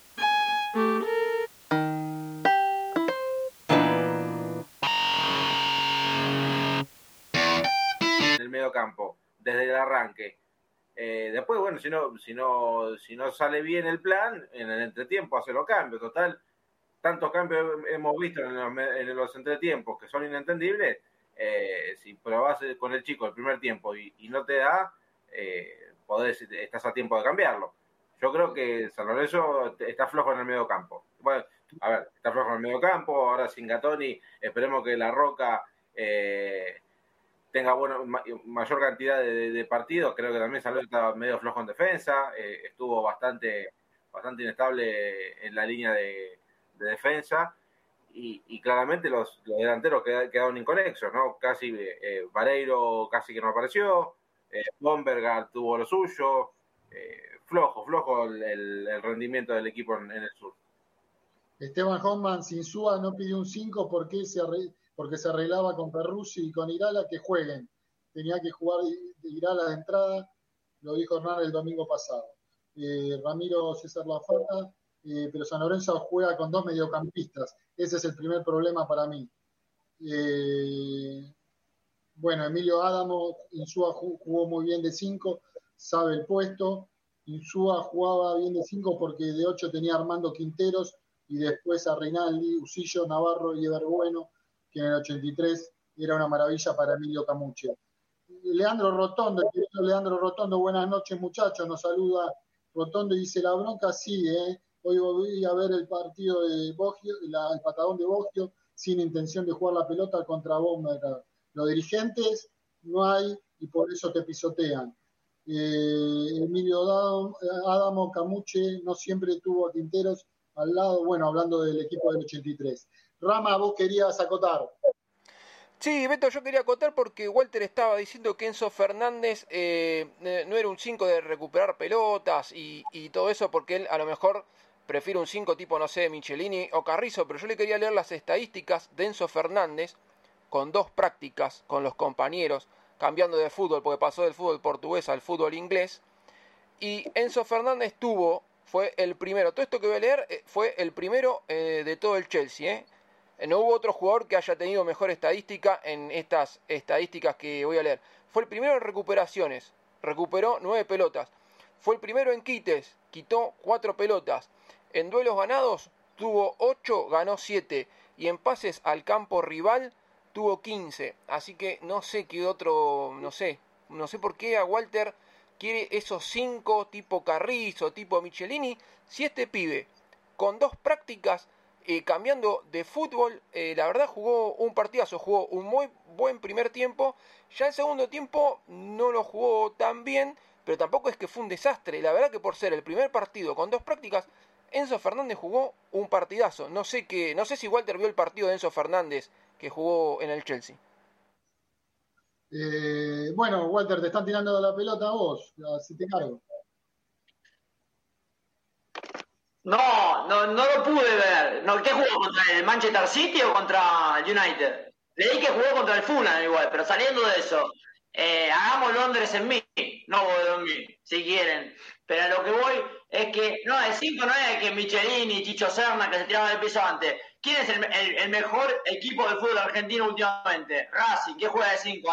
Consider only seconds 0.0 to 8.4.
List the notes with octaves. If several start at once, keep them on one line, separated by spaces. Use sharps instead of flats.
G#5
A3 G4
A4 A#4
D#3
G4
E4
C5
A#2 E3 B3 D4 D#4 B4
C#3 A#4
E2
G5
E4
D3